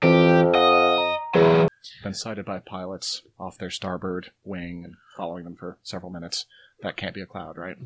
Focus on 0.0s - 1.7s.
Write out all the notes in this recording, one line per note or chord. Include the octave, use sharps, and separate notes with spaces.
F2 E3 C4 F4 G4
D#5 F5 F#5 D#6
A#5
E2 E3 F#3